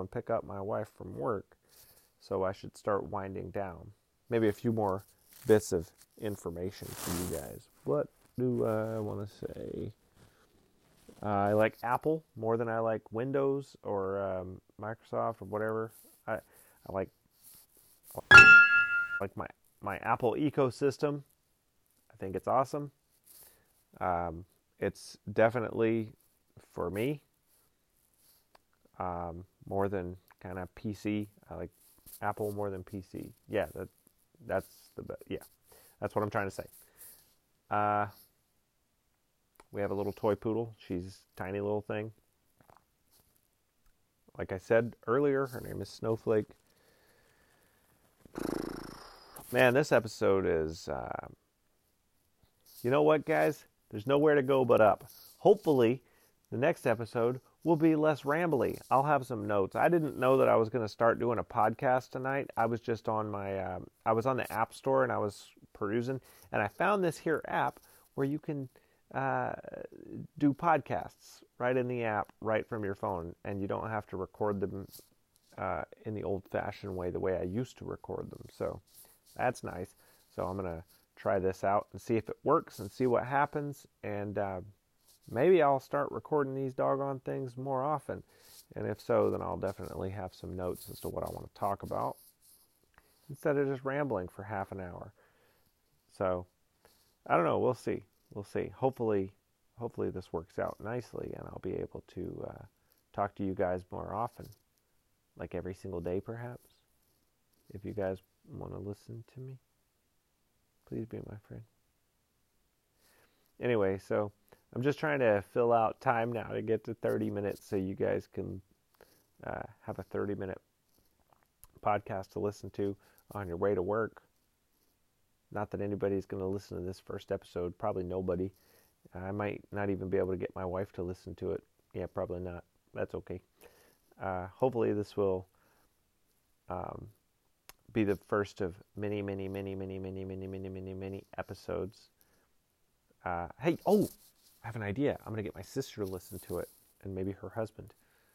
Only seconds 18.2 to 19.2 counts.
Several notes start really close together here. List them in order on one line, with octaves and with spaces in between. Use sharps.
G#6 F6 E7